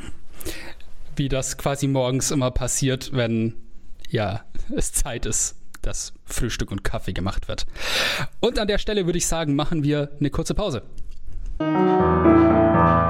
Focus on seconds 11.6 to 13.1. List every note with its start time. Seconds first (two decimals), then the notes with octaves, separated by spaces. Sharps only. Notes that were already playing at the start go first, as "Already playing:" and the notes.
Already playing: D#3 D#4
11.75 F#3
12.00 E2
12.24 A2 E4
12.50 A2
12.74 E2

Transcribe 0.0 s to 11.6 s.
Wie das quasi morgens immer passiert, wenn ja, es Zeit ist, dass Frühstück und Kaffee gemacht wird. Und an der Stelle würde ich sagen, machen wir eine kurze Pause.